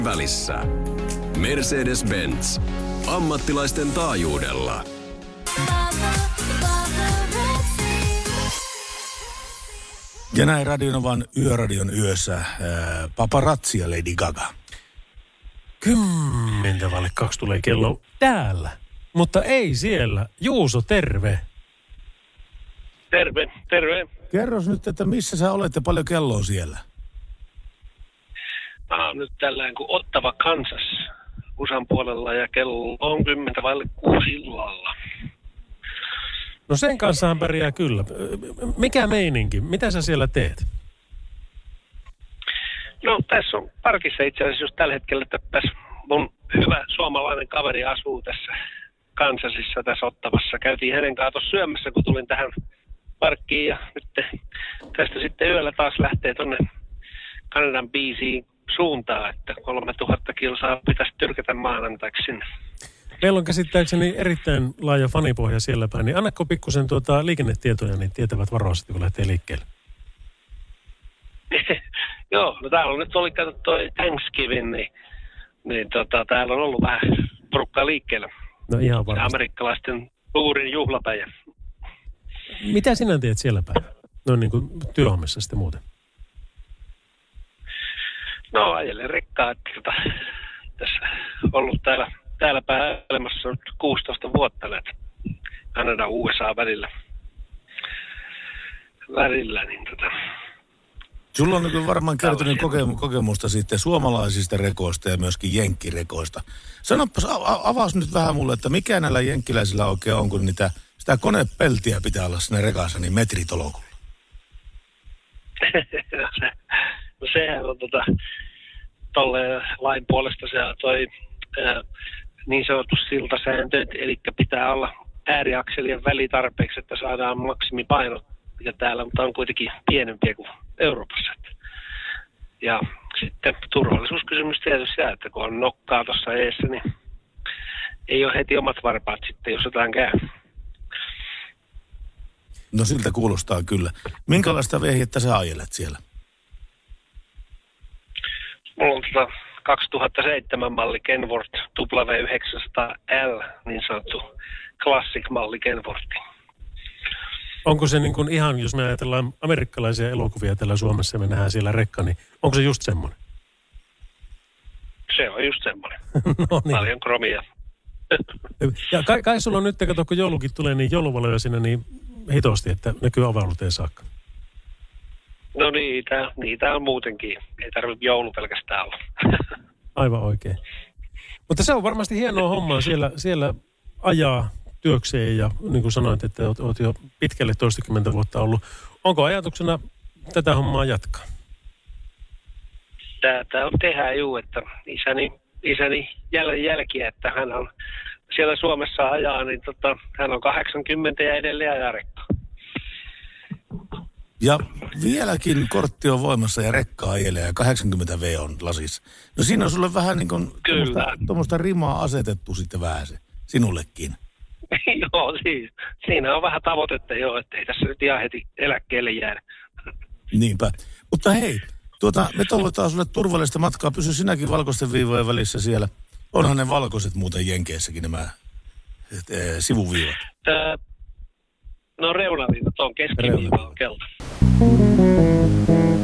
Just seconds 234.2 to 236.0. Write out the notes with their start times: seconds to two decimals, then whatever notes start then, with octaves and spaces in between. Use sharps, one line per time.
234.42 B1
234.61 A#3
234.67 B2
234.79 G#3
234.93 B1
234.98 F#3
235.17 G#1 E3
235.43 G#2
235.68 G#2 E3